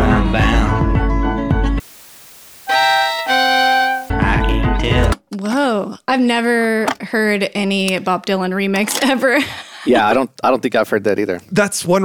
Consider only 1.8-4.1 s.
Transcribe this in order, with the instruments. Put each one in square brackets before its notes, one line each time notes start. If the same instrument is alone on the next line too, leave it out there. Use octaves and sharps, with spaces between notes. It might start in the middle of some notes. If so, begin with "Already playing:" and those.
[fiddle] E5 A#5 [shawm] G5
[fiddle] C4 F#5 [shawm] G5